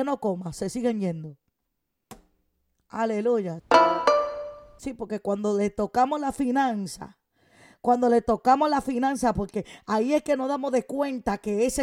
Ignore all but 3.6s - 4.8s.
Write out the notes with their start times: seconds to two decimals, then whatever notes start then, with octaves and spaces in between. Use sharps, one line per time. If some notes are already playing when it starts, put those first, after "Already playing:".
3.71 F3 E4
4.07 D5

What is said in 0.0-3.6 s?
no coma, se siguen yendo. Aleluya.